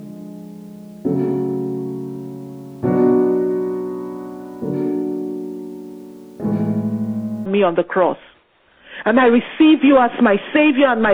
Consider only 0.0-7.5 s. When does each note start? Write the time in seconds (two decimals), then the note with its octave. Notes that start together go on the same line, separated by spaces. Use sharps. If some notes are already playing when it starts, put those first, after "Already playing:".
Already playing: D3 F3 G#3
1.05 C#3 F#3 A3
2.83 B2 F#3 B3 D4
4.61 D3 F#3 A#3 D4
6.40 A2 E3 G#3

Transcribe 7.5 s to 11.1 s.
me on the cross. And I receive you as my Savior and my